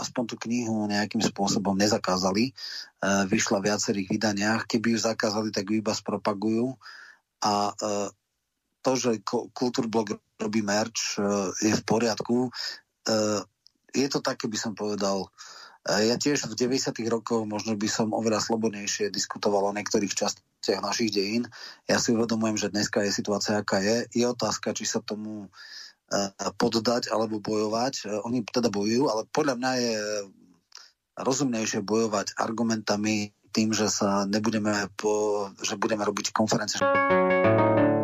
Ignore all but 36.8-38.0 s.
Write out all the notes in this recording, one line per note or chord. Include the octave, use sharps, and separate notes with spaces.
C#4
C#5
F#3
C#5
A2
D#4
D3